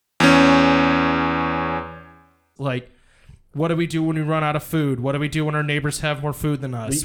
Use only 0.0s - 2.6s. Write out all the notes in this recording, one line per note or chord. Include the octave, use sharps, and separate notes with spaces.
E2 C#4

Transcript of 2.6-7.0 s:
Like, what do we do when we run out of food? What do we do when our neighbors have more food than us?